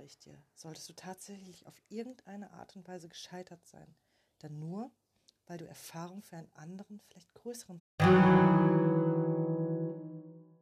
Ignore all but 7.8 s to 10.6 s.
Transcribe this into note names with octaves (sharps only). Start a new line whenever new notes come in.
D#3 E3 F#3